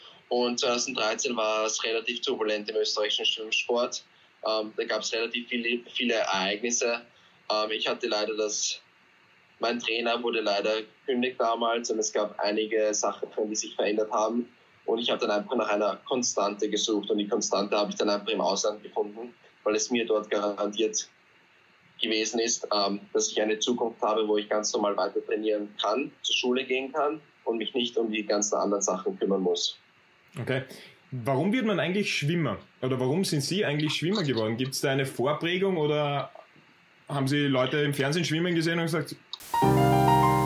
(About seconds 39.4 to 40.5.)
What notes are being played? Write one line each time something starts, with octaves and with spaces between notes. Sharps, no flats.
A#5
C2 C3 D#3 G3 G5
F5
G5
A#5
C6